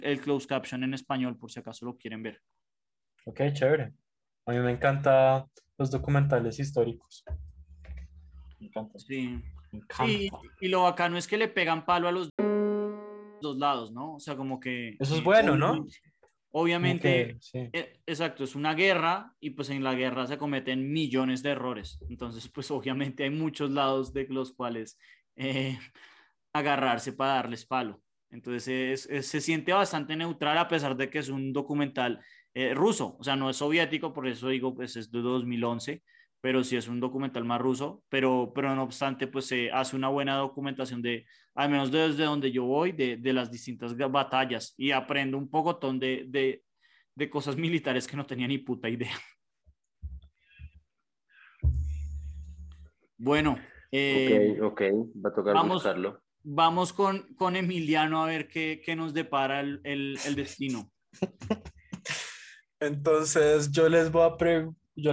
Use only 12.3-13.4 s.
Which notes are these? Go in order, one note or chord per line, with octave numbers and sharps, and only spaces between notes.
G#3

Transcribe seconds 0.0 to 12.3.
el closed caption en español, por si acaso lo quieren ver. Ok, chévere. A mí me encantan los documentales históricos. Me encanta. Sí. Sí, y lo bacano es que le pegan palo a los